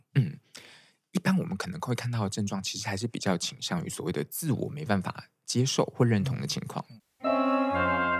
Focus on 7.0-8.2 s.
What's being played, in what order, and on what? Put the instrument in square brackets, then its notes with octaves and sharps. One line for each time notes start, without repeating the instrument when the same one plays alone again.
[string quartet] C4 [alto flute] C#4 [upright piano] D#5 E5 [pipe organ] E6
[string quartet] F2 [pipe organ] C5 F5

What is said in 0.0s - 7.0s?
嗯，嗯，一般我们可能会看到的症状，其实还是比较倾向于所谓的自我没办法接受或认同的情况，